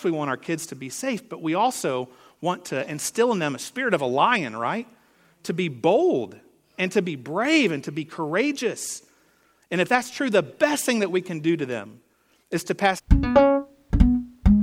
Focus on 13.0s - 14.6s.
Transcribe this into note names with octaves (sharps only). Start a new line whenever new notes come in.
C#4
B3
C#4
C#4
B3
G#3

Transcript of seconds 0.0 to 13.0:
we want our kids to be safe, but we also want to instill in them a spirit of a lion, right? To be bold and to be brave and to be courageous. And if that's true, the best thing that we can do to them is to pass